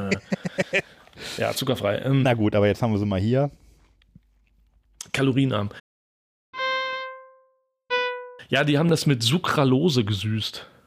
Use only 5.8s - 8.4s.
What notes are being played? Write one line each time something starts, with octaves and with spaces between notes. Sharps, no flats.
C5
B4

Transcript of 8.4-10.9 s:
Ja, die haben das mit Sucralose gesüßt.